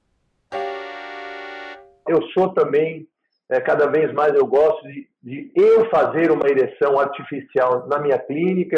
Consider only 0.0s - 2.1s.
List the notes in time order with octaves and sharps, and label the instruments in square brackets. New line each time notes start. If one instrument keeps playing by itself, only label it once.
[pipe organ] D4 F#4 A#4 [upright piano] G4 C#5 F5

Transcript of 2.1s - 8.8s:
Eu sou também, é, cada vez mais eu gosto de, de, eu fazer uma ereção artificial na minha clínica.